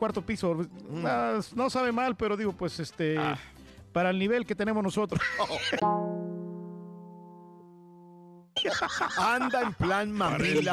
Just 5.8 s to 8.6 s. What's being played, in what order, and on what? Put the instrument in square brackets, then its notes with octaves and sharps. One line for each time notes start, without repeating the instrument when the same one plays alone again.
[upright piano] F3 [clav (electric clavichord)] G#3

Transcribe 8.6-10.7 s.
Anda en plan Para el mamila.